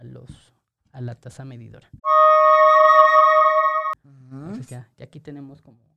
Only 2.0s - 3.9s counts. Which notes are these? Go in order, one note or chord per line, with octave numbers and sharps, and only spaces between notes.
D#5 C#6 D#6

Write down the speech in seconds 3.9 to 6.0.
Entonces ya, ya aquí tenemos como